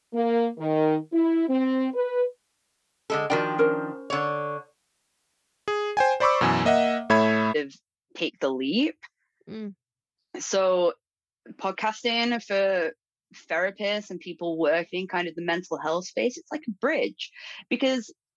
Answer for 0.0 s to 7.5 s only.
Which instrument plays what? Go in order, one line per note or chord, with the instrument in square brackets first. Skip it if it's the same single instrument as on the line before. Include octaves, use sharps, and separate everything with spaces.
[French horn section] A#3
D#3
E4
C4
B4
[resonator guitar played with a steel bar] D3 G#3 A4
[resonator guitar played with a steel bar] D#3 F3 D4 [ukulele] F#4 A#4 G5
[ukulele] C#4 A#4 C5
[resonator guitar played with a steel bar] D3 C#5
[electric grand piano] G#4
C5 G5 G#5
C5 D5 B5 C#6 D6 E6
F#2 B2 E3 G#5 E6
A#3 D#5 E5 F#5
A2 A3 C#5 E5 B5 G#6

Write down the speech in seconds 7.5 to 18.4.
of take the leap. Mm. So, podcasting for therapists and people working kind of the mental health space, it's like a bridge because,